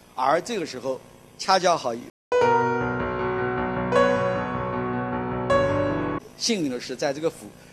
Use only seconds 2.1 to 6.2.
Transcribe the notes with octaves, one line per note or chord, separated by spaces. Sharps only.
B4
B2 A#4
B2
B1
B1
B2
B2
B1
B1
B4
B2 C#5
B2
B1
B1
B2
B2
B1
B1
G1 C#5
G2
E3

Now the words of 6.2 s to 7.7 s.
幸运的是，在这个府。